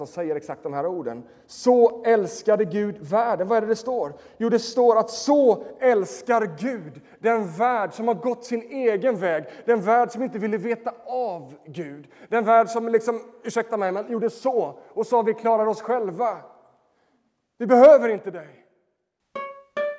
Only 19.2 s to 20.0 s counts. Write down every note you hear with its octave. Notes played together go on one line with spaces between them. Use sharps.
C#5
D5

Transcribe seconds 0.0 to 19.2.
som säger exakt de här orden. Så älskade Gud världen. Vad är det det står? Jo, det står att så älskar Gud den värld som har gått sin egen väg. Den värld som inte ville veta av Gud. Den värld som liksom, ursäkta mig, men gjorde så och sa vi klarar oss själva. Vi behöver inte dig.